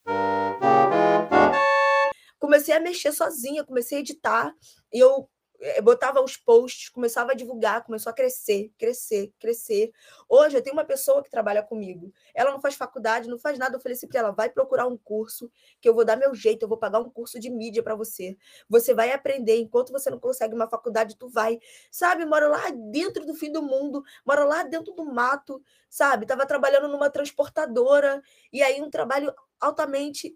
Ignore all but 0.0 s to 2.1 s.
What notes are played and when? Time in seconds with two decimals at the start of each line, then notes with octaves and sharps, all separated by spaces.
0.07 G2 A#4
0.61 A#2 C#3 G4
0.90 E3 G#3 F4
1.31 E2 A2 G#3 D4 F#4 F5
1.52 C#5 A5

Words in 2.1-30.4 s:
Comecei a mexer sozinha, comecei a editar. E eu botava os posts, começava a divulgar, começou a crescer, crescer, crescer. Hoje eu tenho uma pessoa que trabalha comigo. Ela não faz faculdade, não faz nada. Eu falei assim para ela: vai procurar um curso que eu vou dar meu jeito, eu vou pagar um curso de mídia para você. Você vai aprender. Enquanto você não consegue uma faculdade, tu vai. Sabe, moro lá dentro do fim do mundo, moro lá dentro do mato, sabe? Tava trabalhando numa transportadora, e aí um trabalho altamente.